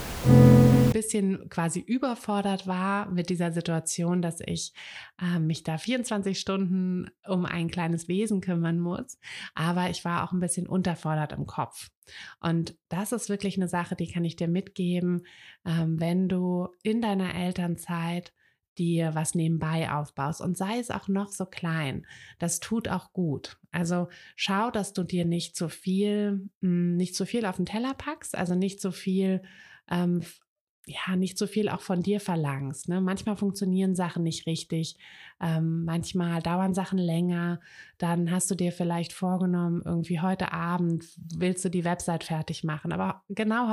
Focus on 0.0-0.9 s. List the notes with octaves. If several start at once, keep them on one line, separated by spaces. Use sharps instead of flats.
F1 B3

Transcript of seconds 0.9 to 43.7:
bisschen quasi überfordert war mit dieser Situation, dass ich äh, mich da 24 Stunden um ein kleines Wesen kümmern muss. Aber ich war auch ein bisschen unterfordert im Kopf. Und das ist wirklich eine Sache, die kann ich dir mitgeben, ähm, wenn du in deiner Elternzeit dir was nebenbei aufbaust und sei es auch noch so klein. Das tut auch gut. Also schau, dass du dir nicht zu viel, hm, nicht zu viel auf den Teller packst, also nicht zu viel ähm, ja, nicht so viel auch von dir verlangst. Ne? Manchmal funktionieren Sachen nicht richtig, ähm, manchmal dauern Sachen länger. Dann hast du dir vielleicht vorgenommen, irgendwie heute Abend willst du die Website fertig machen, aber genau